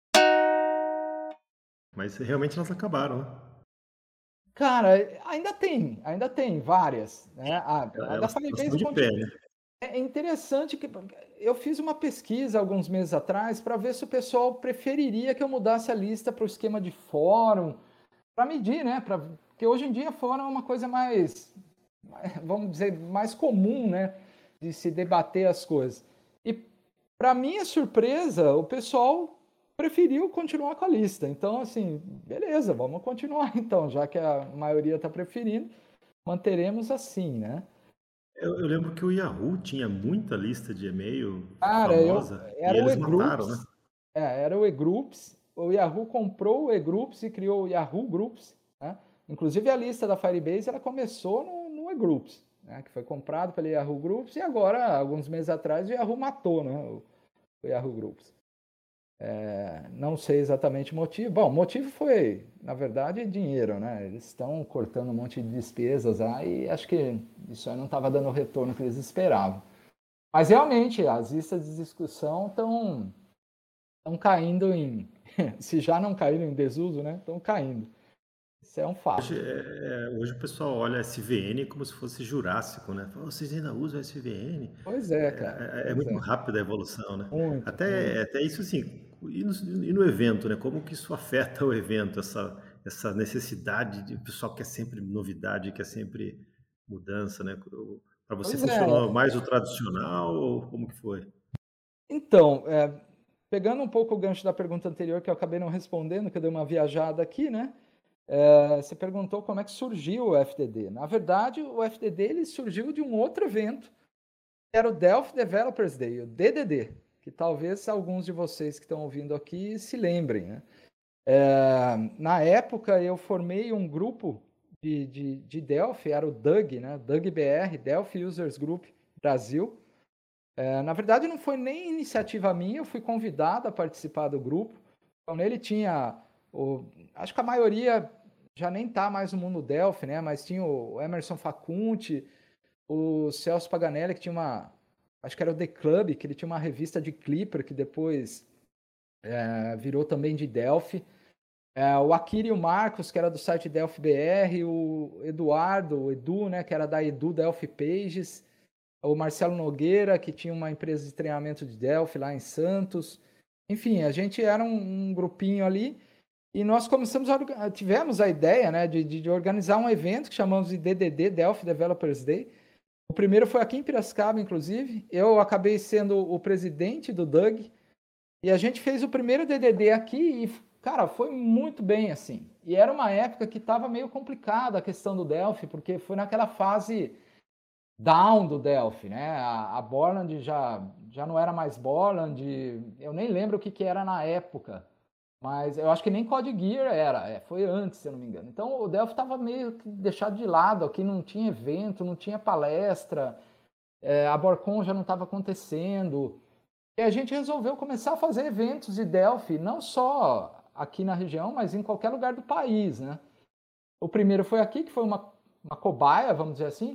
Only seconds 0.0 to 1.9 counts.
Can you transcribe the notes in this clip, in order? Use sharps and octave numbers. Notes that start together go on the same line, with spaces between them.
D#4 F#4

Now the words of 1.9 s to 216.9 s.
Mas realmente elas acabaram, né? Cara, ainda tem, ainda tem várias. Né? A, a da Firebase de pé, né? É interessante que eu fiz uma pesquisa alguns meses atrás para ver se o pessoal preferiria que eu mudasse a lista para o esquema de fórum, para medir, né? Pra, porque hoje em dia fórum é uma coisa mais, vamos dizer, mais comum, né? De se debater as coisas. E para minha surpresa, o pessoal preferiu continuar com a lista. Então, assim, beleza, vamos continuar então, já que a maioria está preferindo, manteremos assim, né? Eu, eu, lembro que o Yahoo tinha muita lista de e-mail Cara, famosa, eu, era e eles o mataram, né? É, era o e-groups. O Yahoo comprou o e-groups e criou o Yahoo Groups. Né? Inclusive a lista da Firebase ela começou no, no e-groups, né? que foi comprado pelo Yahoo Groups e agora, alguns meses atrás, o Yahoo matou né? o, o Yahoo Groups. É, não sei exatamente o motivo. Bom, o motivo foi, na verdade, dinheiro, né? Eles estão cortando um monte de despesas lá e acho que isso aí não estava dando o retorno que eles esperavam. Mas realmente, as listas de discussão estão estão caindo em. Se já não caíram em desuso, né? Estão caindo. Isso é um fato. Hoje, é, é hoje, o pessoal olha SVN como se fosse jurássico, né? Vocês ainda usam SVN? Pois é, cara. É, é, é muito rápida a evolução, né? Muito, até, muito. até isso, assim, e no, e no, evento, né? Como que isso afeta o evento, essa, essa necessidade de o pessoal quer sempre novidade, quer sempre mudança, né? Para você pois funcionou é. mais o tradicional ou como que foi? Então, é, pegando um pouco o gancho da pergunta anterior que eu acabei não respondendo, que eu dei uma viajada aqui, né? É, você perguntou como é que surgiu o FDD. Na verdade, o FDD ele surgiu de um outro evento, que era o Delphi Developers Day, o DDD que talvez alguns de vocês que estão ouvindo aqui se lembrem. Né? É, na época, eu formei um grupo de, de, de Delphi, era o DUG, né? DUG BR, Delphi Users Group Brasil. É, na verdade, não foi nem iniciativa minha, eu fui convidado a participar do grupo. Então, nele tinha, o, acho que a maioria já nem está mais no mundo Delphi, né? mas tinha o Emerson Facunti, o Celso Paganelli, que tinha uma, acho que era o The Club, que ele tinha uma revista de Clipper, que depois é, virou também de Delphi. É, o Akira e o Marcos, que era do site Delphi BR, o Eduardo, o Edu, né, que era da Edu Delphi Pages, o Marcelo Nogueira, que tinha uma empresa de treinamento de Delphi lá em Santos. Enfim, a gente era um, um grupinho ali e nós começamos a, tivemos a ideia né, de, de, organizar um evento que chamamos de DDD, Delphi Developers Day, o primeiro foi aqui em Piracicaba, inclusive. Eu acabei sendo o presidente do Doug. E a gente fez o primeiro DDD aqui e, cara, foi muito bem assim. E era uma época que estava meio complicada a questão do Delphi, porque foi naquela fase down do Delphi, né? A, a Borland já, já não era mais Borland. Eu nem lembro o que, que era na época. Mas eu acho que nem Code Gear era, é, foi antes, se eu não me engano. Então o Delphi estava meio que deixado de lado, aqui não tinha evento, não tinha palestra, é, a Borcon já não estava acontecendo. E a gente resolveu começar a fazer eventos de Delphi, não só aqui na região, mas em qualquer lugar do país, né? O primeiro foi aqui, que foi uma, uma cobaia, vamos dizer assim.